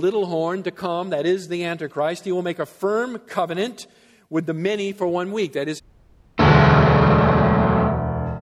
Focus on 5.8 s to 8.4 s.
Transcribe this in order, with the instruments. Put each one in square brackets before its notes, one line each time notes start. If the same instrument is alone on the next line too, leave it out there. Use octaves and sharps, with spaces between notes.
[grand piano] E1 D2 [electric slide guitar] F#3 G#3 A3